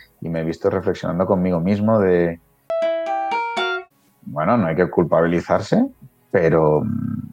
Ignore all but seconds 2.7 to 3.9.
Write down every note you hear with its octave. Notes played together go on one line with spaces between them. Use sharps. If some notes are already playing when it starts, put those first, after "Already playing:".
Already playing: E5
E4
G4
A#4
F#4 F5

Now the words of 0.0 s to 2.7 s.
y, me he visto reflexionando conmigo mismo de,